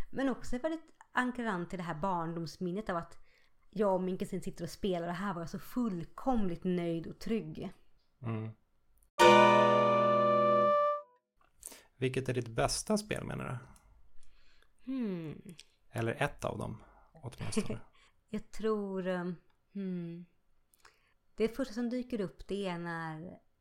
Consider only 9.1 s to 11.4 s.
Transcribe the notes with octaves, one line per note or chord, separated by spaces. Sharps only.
B2 G#3 F4 B4 D5 A#5